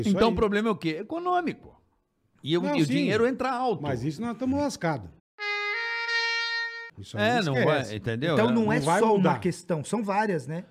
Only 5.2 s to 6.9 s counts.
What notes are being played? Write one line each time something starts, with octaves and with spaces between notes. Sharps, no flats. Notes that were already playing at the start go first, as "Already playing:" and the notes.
G#4
A#4
A#4